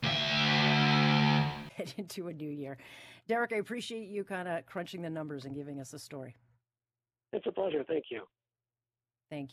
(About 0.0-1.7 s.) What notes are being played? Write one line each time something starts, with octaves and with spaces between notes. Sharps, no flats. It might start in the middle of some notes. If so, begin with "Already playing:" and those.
D2 E5